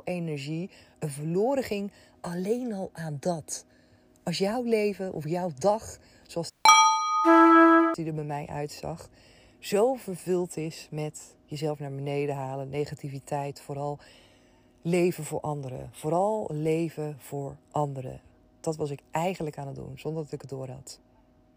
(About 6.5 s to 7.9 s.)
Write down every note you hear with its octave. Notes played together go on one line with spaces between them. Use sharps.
A5 D#6
E4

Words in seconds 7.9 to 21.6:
die er bij mij uitzag, zo vervuld is met jezelf naar beneden halen, negativiteit, vooral leven voor anderen. Vooral leven voor anderen. Dat was ik eigenlijk aan het doen, zonder dat ik het door had.